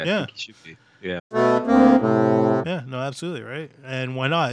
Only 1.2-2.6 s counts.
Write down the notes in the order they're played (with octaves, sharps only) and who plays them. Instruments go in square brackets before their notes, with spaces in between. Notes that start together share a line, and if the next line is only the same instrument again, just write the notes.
[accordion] B2 A3
[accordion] D2 A#3 [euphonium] C4
[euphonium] A2 [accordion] C3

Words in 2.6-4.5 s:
yeah, no, absolutely, right. And why not?